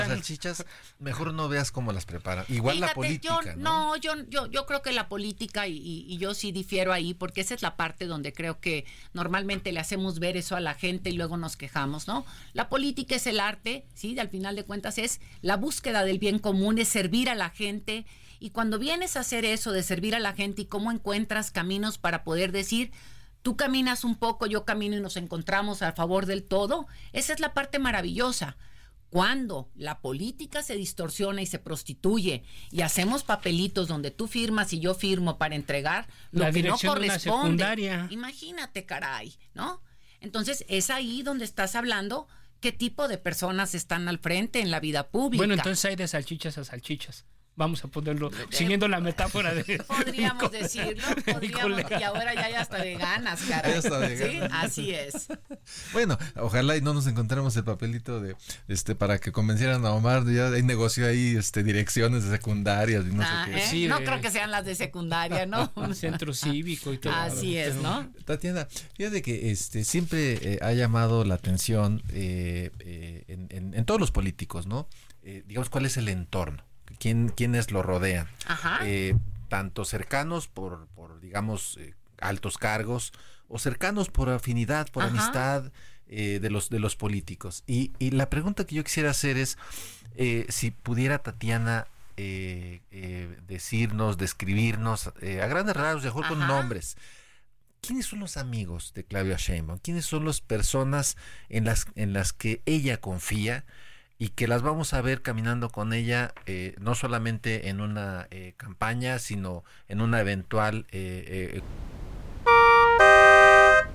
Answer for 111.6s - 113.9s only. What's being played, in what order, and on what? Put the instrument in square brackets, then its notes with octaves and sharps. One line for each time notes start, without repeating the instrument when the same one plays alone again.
[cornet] A#4 [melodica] D6
[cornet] G4 [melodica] C5 D#5